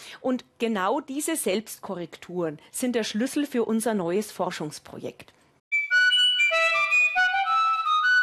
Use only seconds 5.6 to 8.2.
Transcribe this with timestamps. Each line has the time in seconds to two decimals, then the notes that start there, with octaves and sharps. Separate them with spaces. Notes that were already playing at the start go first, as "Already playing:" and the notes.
5.72 D7
5.90 F#6
6.11 F#7
6.39 D7
6.51 E5
6.74 D6
6.91 D#7
7.15 F#5
7.32 G5
7.45 E6
7.85 D#6
8.03 F#6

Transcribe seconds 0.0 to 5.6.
Und genau diese Selbstkorrekturen sind der Schlüssel für unser neues Forschungsprojekt.